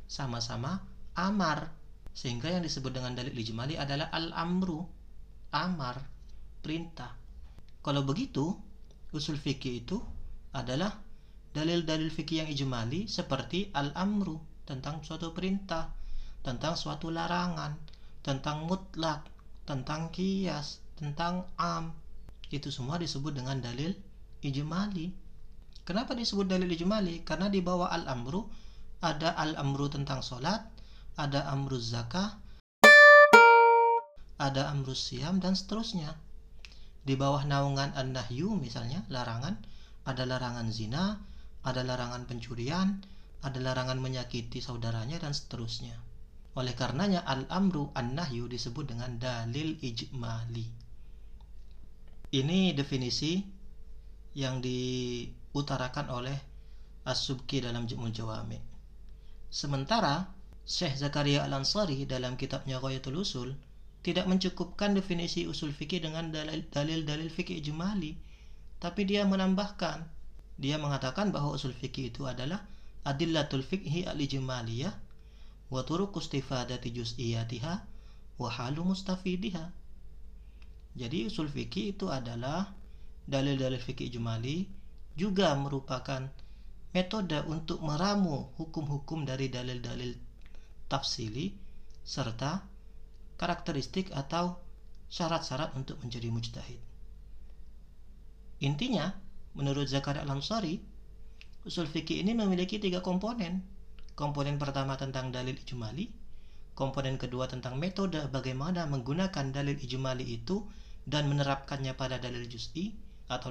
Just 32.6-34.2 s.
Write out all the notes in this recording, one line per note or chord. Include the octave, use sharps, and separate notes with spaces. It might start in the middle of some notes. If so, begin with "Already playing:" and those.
D5
A#4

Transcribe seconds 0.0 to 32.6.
sama-sama amar. Sehingga yang disebut dengan dalil ijmali adalah al-amru, amar, perintah. Kalau begitu, usul fikih itu adalah dalil-dalil fikih yang ijmali seperti al-amru tentang suatu perintah, tentang suatu larangan, tentang mutlak, tentang kias, tentang am. Itu semua disebut dengan dalil ijmali. Kenapa disebut dalil ijmali? Karena di bawah al-amru ada al-amru tentang sholat, ada amru zakah,